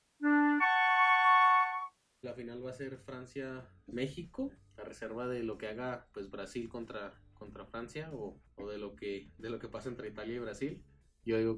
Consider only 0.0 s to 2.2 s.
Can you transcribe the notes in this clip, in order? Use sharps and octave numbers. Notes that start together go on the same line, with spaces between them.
D4
F#5 A5 C#6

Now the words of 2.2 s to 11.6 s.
la final va a ser Francia-México, a reserva de lo que haga pues Brasil contra contra Francia o, de lo que de lo que pasa entre Italia y Brasil. Yo digo